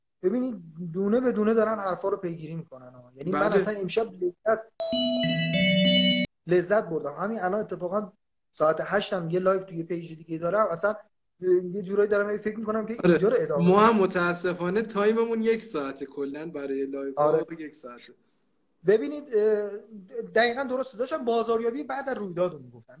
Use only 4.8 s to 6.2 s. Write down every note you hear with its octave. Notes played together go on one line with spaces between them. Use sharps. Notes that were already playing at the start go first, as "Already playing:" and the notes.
Already playing: E5
B3
E3
F#3 D5
B3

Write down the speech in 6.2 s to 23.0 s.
لذت بردم. همین الان اتفاقا ساعت 8 هم یه live توی page دیگه دارم. اصلا یه جورایی دارم فکر می‌کنم که اینجا رو ادامه ما هم متاسفانه time مون یک ساعته کلا برای live آره. یک ساعته. ببینید دقیقا درست داشتم بازاریابی بعد از رویداد می‌گفتم.